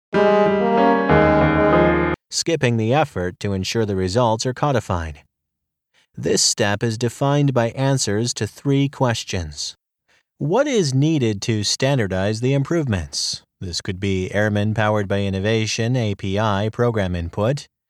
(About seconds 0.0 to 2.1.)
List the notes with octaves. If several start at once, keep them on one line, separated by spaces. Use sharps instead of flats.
G3 G#3
G3
A#3
C#4
D#2 G#3
D#2
G#3
F3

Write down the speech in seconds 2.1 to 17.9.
skipping the effort to ensure the results are codified. This step is defined by answers to three questions. What is needed to standardize the improvements? This could be Airman Powered by Innovation API program input